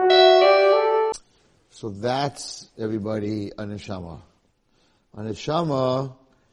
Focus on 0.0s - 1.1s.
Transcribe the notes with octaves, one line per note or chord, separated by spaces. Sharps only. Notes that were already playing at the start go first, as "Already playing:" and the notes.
Already playing: F#4
E5
G4 D5
A4